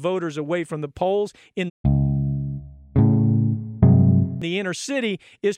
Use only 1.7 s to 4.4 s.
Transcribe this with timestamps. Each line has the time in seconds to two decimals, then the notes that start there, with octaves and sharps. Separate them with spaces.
1.85 C#2
2.96 A2 C#3
3.83 G2 C3 F#3 G#3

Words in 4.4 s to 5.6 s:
the inner city is